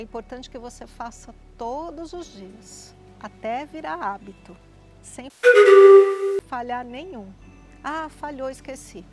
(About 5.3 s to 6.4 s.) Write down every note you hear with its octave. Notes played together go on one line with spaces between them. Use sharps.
B4
G#4
G4